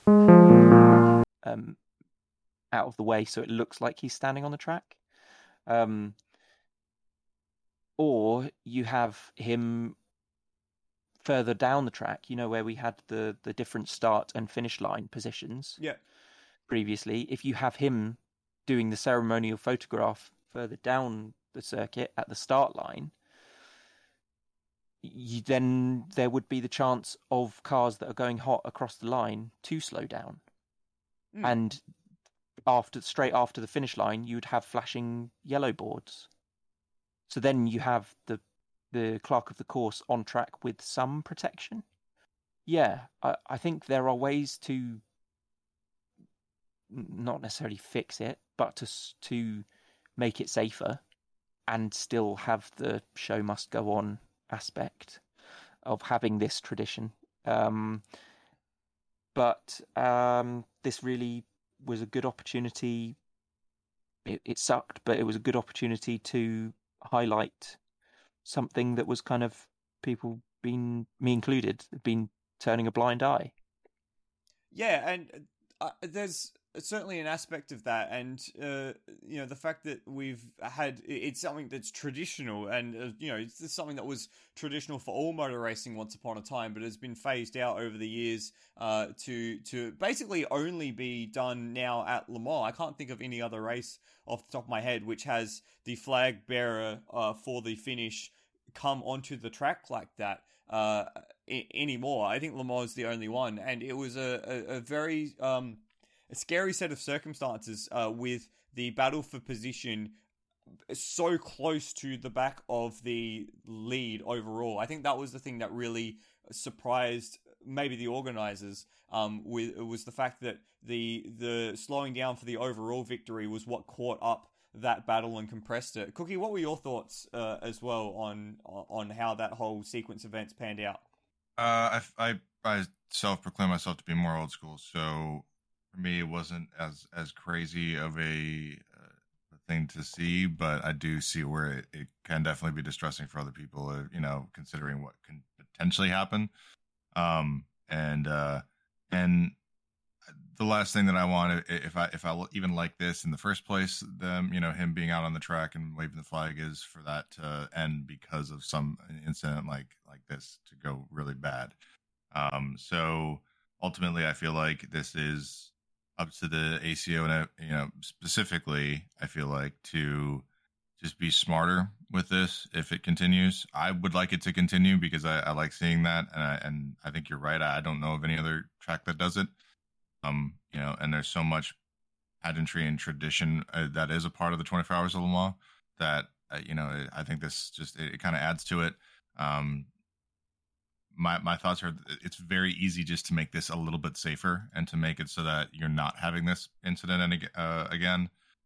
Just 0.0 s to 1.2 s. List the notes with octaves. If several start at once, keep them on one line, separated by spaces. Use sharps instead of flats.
G#3
F3
A#2
A#2
F4